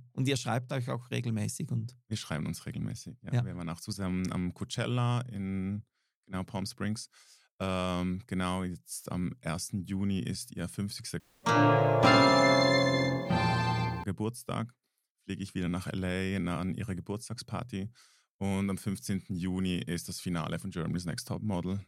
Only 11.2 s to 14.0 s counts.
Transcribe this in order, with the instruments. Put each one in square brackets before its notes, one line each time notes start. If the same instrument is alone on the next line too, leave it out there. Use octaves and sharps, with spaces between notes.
[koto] A#2 A#3 [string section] D3 [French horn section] E3 C5 C#5
[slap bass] F1 A#3 C#4 [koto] G3 C4 F5 [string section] A6 C7
[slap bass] E2 A#2 F3 [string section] G5 A5 C6